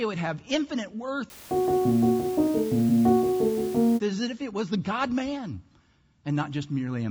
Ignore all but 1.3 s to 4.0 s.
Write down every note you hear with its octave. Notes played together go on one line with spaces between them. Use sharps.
F#4
F#4
A#2
F#4
F#4
D#4
A3
A#2
A#2
F#4
F#4
A3
F#4
A#3